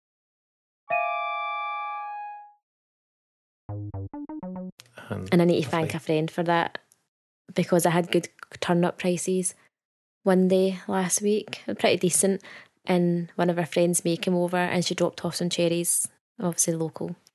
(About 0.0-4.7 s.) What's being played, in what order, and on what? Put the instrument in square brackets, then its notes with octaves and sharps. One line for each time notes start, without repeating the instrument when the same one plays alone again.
[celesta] E5 F5 D#7 [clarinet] G#5 [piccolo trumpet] D6
[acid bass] G#2
G2
D4
D#4
F#3
F#3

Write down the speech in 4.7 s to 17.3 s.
Um, And I need to thank a friend for that because I had good turnip prices one day last week. Pretty decent. And one of our friends May came over and she dropped off some cherries, obviously local